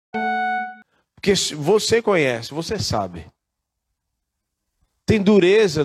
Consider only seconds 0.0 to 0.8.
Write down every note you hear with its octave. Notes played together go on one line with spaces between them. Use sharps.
A3 F#5